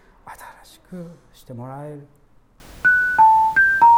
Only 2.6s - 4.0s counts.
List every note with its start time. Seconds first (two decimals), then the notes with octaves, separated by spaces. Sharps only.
2.85 F#6
3.18 A5
3.56 G6
3.82 A#5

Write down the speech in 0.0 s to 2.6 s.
新しくしてもらえる。